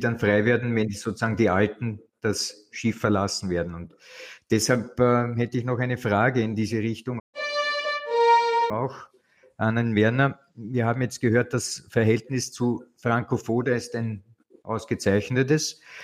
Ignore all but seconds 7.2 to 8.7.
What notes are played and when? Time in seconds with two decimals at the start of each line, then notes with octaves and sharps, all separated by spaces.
7.39 D5
8.12 A#4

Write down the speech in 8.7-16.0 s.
auch an Herrn Werner. Wir haben jetzt gehört, das Verhältnis zu Franco Foda ist ein ausgezeichnetes,